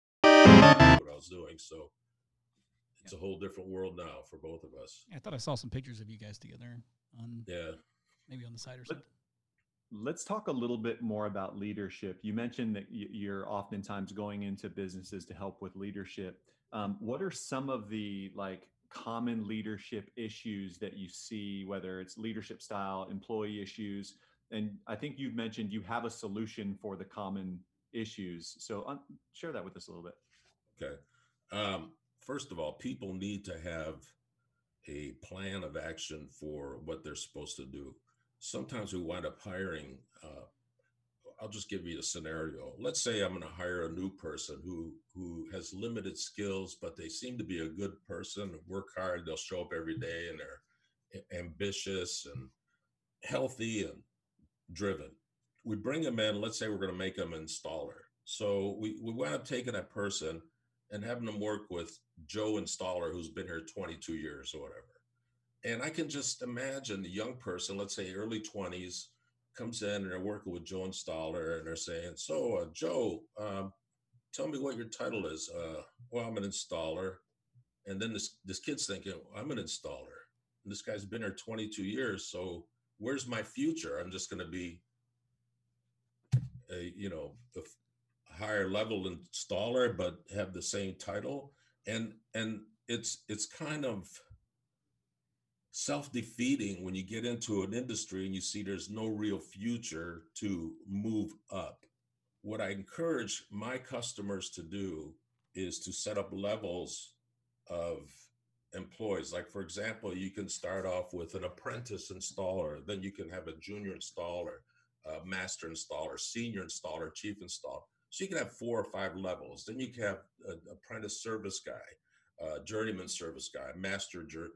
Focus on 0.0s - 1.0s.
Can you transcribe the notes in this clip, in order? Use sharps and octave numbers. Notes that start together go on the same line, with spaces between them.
D#4 G4 D5
F2 A2 G3 G#3 C4
D3 C#4 D#5 A5
D#2 C3 E4 A5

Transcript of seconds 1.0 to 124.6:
what I was doing. So it's yeah. a whole different world now for both of us. I thought I saw some pictures of you guys together on yeah, maybe on the side or something. Let's talk a little bit more about leadership. You mentioned that you're oftentimes going into businesses to help with leadership. Um, what are some of the like common leadership issues that you see, whether it's leadership style, employee issues? And I think you've mentioned you have a solution for the common issues. So share that with us a little bit. Okay. Um, first of all, people need to have a plan of action for what they're supposed to do. Sometimes we wind up hiring. Uh, I'll just give you a scenario. Let's say I'm going to hire a new person who who has limited skills, but they seem to be a good person, work hard, they'll show up every day, and they're ambitious and healthy and driven. We bring them in, let's say we're going to make them installer. So we, we wind up taking that person and having them work with Joe Installer, who's been here 22 years or whatever. And I can just imagine the young person, let's say early 20s, comes in and they're working with Joe Installer and they're saying, So, uh, Joe, um, tell me what your title is. Uh, well, I'm an installer. And then this, this kid's thinking, I'm an installer. And this guy's been here 22 years. So where's my future? I'm just going to be a, you know, a higher level installer, but have the same title. And, and it's, it's kind of self-defeating when you get into an industry and you see there's no real future to move up. What I encourage my customers to do is to set up levels of employees. Like, for example, you can start off with an apprentice installer, then you can have a junior installer, a master installer, senior installer, chief installer. So you can have four or five levels. Then you can have an apprentice service guy, a journeyman service guy, master